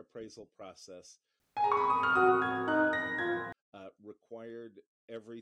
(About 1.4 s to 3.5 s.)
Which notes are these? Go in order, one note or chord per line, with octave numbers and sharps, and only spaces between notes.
G#5
G#4 A#5
C#6
B5
D#6
F6
F#4 D#6
G#6
D#4 F#6
A#6
F4 G#6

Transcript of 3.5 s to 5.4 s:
uh, required every